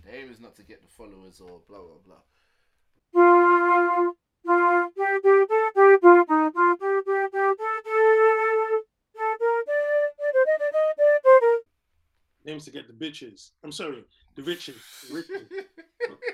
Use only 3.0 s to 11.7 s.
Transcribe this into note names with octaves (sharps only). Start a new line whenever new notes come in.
F4
F4
G4
G4
A4
G4
F4
D#4
F4
G4
G4
G4
A4
A4
A4
A#4
D5
D5
C5
D#5
D5
D#5
D5
C5
A#4